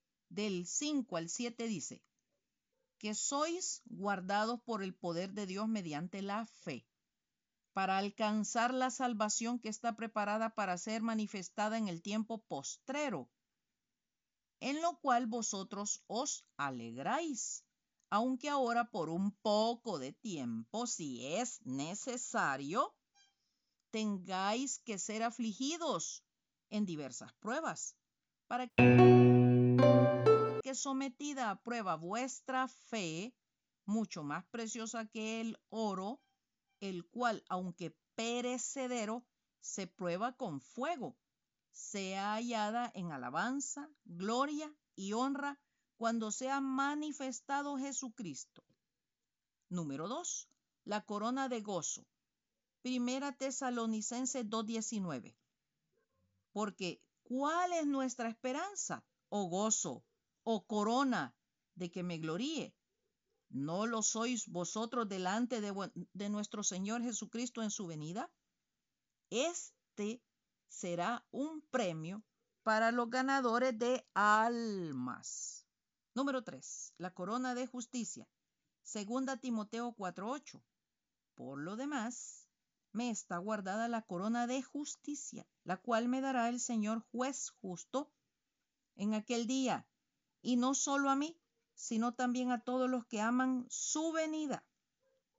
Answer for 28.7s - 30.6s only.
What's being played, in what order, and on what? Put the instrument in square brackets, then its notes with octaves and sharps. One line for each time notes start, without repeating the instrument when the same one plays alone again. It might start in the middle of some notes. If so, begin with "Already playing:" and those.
[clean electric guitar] B2 [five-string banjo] B3
[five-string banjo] F#4
C4 D5
A4